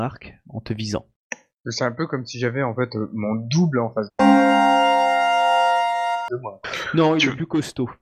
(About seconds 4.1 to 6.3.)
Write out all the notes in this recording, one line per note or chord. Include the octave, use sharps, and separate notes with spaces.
G#3 C#4 C5 F5 G5 A#5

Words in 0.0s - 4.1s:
arc en te visant. C'est un peu comme si j'avais en fait euh, mon double en face